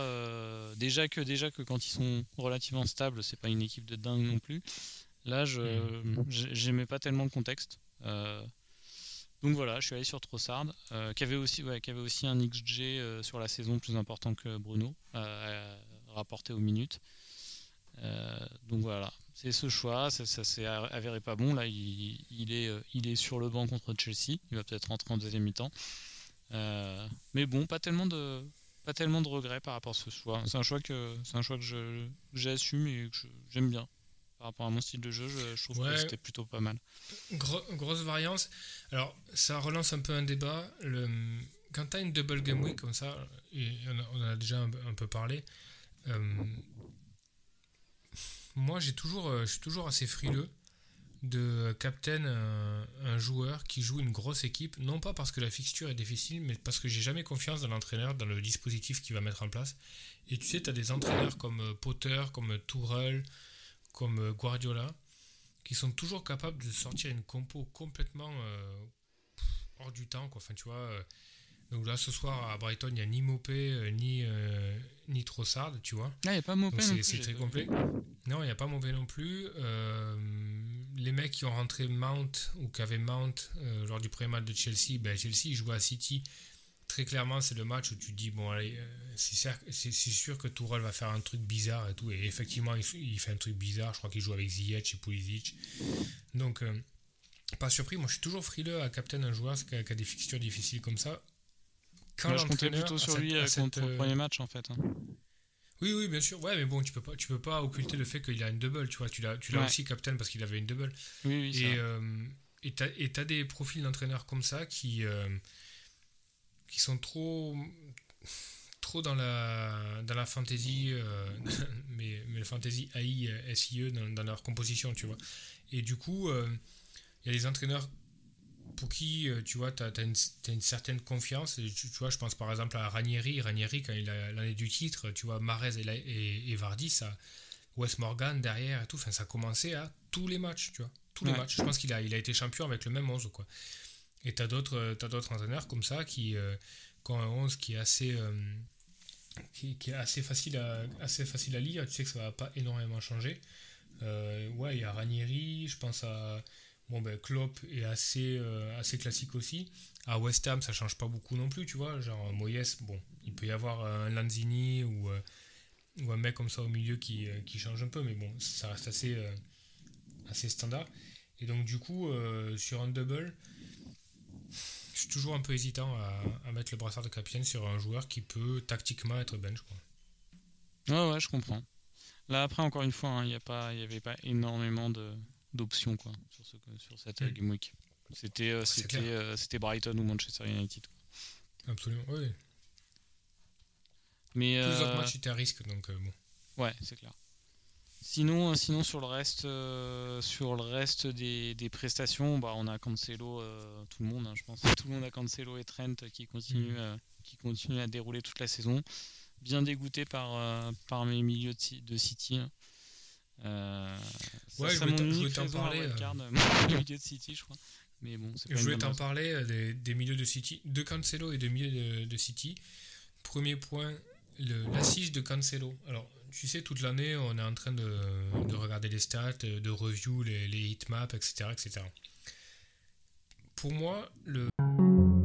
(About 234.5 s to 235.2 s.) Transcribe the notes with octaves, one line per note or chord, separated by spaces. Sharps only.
C#3
F#3
F2